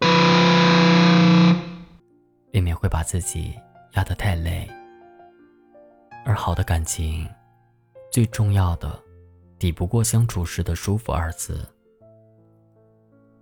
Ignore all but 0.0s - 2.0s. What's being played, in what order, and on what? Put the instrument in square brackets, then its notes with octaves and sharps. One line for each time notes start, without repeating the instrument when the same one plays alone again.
[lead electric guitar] F3 B4